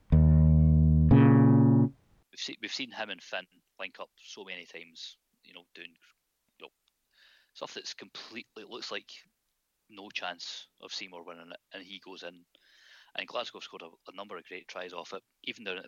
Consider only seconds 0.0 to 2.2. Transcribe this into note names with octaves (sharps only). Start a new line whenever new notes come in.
D#2
A#2 C#3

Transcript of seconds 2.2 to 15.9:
we've seen we've seen him and Finn link up so many times. You know, doing you know stuff that's completely looks like no chance of Seymour winning it, and he goes in. And Glasgow scored a, a number of great tries off it, even down at the